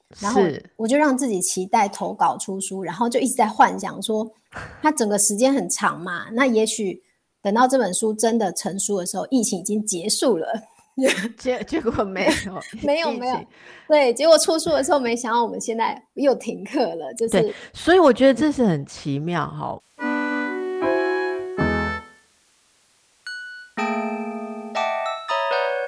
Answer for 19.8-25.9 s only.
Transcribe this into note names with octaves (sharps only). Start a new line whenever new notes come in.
B3 D4 B4
F#4
E4 C5 G#5
E2 G#3 A4
F#6
A3 A#3 G#4 G5 A5 D7
D#5 E5 F#5 G5 A5 D6
E6
C#5 E5 A#5 B5 D#6 A6
B4 C#5 D5 F#5 G6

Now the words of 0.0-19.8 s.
然后我就让自己期待投稿出书，然后就一直在幻想说，它整个时间很长嘛，那也许等到这本书真的成书的时候，疫情已经结束了，结结果没有， 没有没有，对，结果出书的时候，没想到我们现在又停课了，就是，所以我觉得这是很奇妙哈。